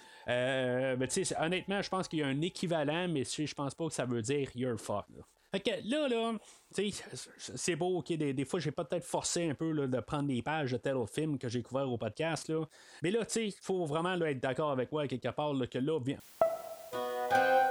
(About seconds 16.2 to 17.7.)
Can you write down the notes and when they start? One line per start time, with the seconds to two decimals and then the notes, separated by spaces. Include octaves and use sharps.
16.41 E5
16.93 B3 F#4 B4 D#5
17.31 F3 C4 F#5 G5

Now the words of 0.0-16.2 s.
mais tu sais, honnêtement, je pense qu'il y a un équivalent, mais je pense pas que ça veut dire you're fucked. Fait que là, là, c'est beau, ok, des, fois j'ai peut-être forcé un peu de prendre des pages de tel autre film que j'ai couvert au podcast, là. Mais là, tu sais, il faut vraiment être d'accord avec moi quelque part que là,